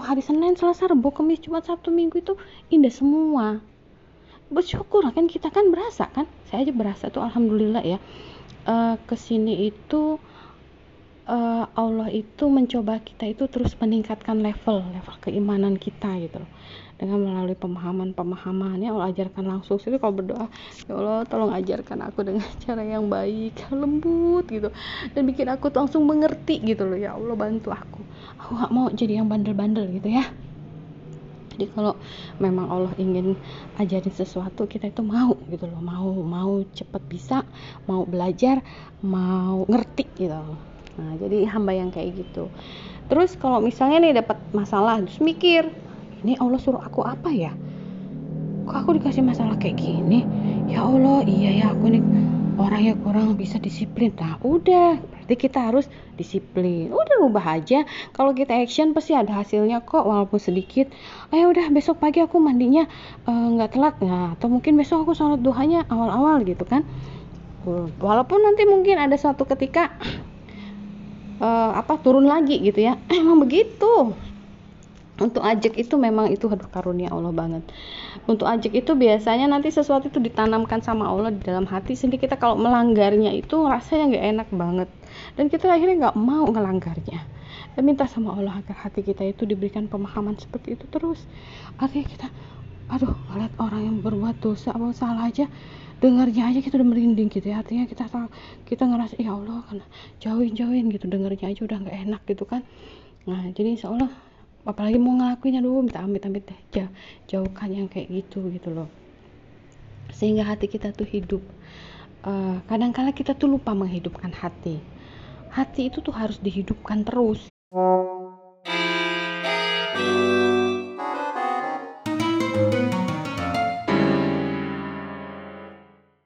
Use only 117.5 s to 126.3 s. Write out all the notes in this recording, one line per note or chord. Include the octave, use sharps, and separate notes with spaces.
F#3
F3 E4 F4 G#4
G#4 A#4 E5
G2 B3 F#4 E5 D6 G6
C#4 D4 E4 F#4 G#4
D4 B4 C5
B3 C4 F4 F#4 G#4
D#3 C4 C#4
D#4
E4
C5
G#2
B3
F#3
D#3
C#4
F2
F5
F2 D3 G3 G#3 C#4 E4